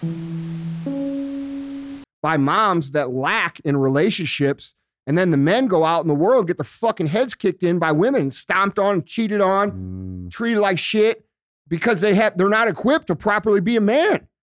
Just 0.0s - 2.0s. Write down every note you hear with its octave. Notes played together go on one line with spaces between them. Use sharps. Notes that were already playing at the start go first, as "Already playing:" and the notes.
E3
C#4